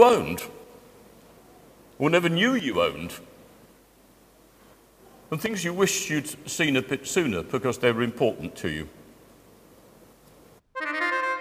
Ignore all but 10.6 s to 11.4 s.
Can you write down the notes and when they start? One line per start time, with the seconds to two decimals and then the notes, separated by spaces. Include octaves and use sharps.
10.76 C5
10.81 D#4
10.85 D4
10.93 D#4
11.00 F4
11.12 C5
11.22 C5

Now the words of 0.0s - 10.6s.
owned or never knew you owned and things you wish you'd seen a bit sooner because they were important to you.